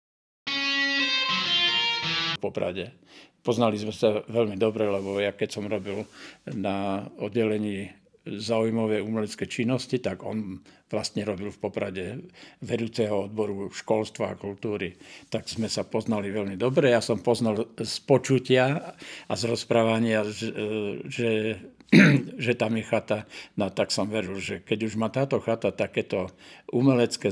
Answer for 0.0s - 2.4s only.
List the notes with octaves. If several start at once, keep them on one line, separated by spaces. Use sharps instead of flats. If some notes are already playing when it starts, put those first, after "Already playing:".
C#4
C5
F#3
F4
A#4
E3